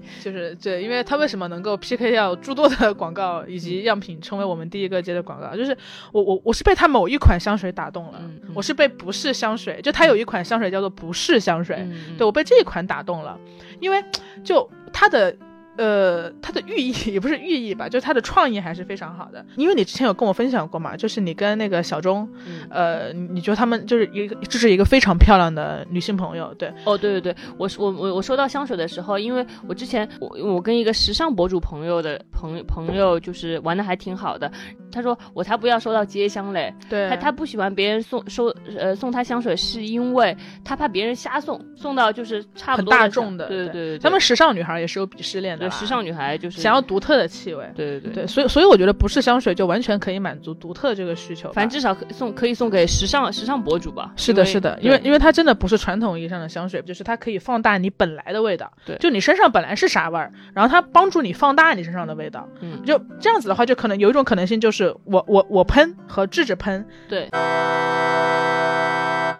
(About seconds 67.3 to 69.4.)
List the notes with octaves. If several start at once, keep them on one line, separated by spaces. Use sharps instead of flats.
C3 E3 B4 E5 F#5 G6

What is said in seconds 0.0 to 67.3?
就是对，因为他为什么能够 PK 掉诸多的广告以及样品，成为我们第一个接的广告，就是 我我我是被他某一款香水打动了，我是被不是香水，就他有一款香水叫做不是香水，嗯对我被这一款打动了，因为就他的。呃，它的寓意也不是寓意吧， 就是它的创意还是非常好的。因为你之前有跟我分享过嘛，就是你跟那个小钟，嗯。呃，你觉得他们就是一个，这是一个非常漂亮的女性朋友，对，哦，对对对，我我我我收到香水的时候，因为我之前我我跟一个时尚博主朋友的朋友朋友就是玩的还挺好的，他说我才不要收到街香嘞，对，他他不喜欢别人送收呃送他香水，是因为他怕别人瞎送，送到就是差不多香大众的，对对对对，他们时尚女孩也是有鄙视链的时尚女孩就是想要独特的气味。对对对对，所以所以我觉得不是香水就完全可以满足独特这个需求。反正至少可送可以送给时尚时尚博主吧。是的，是的，因为因为它真的不是传统意义上的香水，就是它可以放大你本来的味道。对就你身上本来是啥味儿，然后它帮助你放大你身上的味道。嗯就这样子的话，就可能有一种可能性，就是我我我喷和智智喷，对。